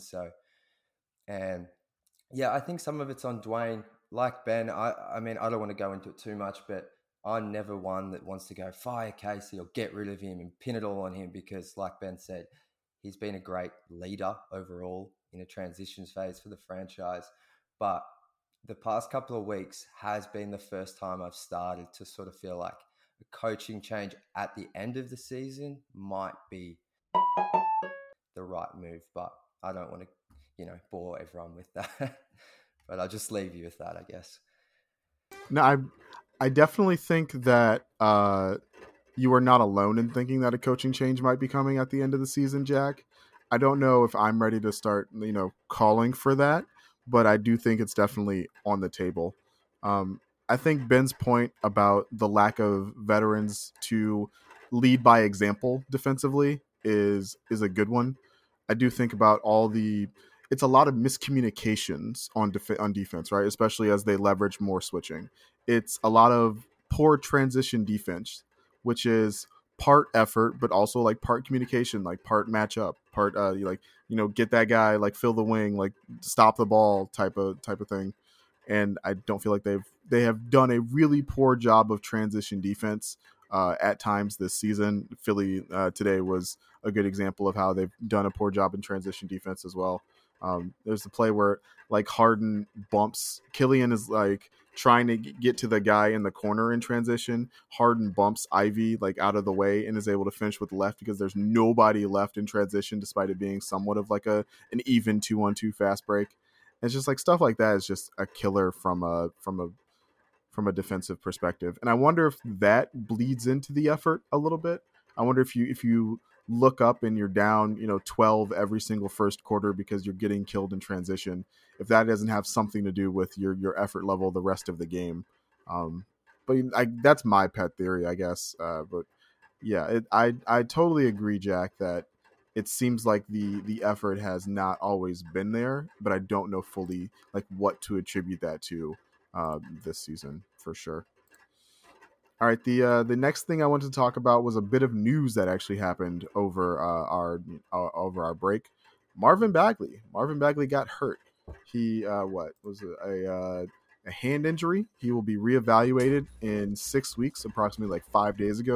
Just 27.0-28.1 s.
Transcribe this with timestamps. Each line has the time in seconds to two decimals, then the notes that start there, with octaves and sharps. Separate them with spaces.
27.15 B5
27.37 G#5
27.54 A5
27.82 C#5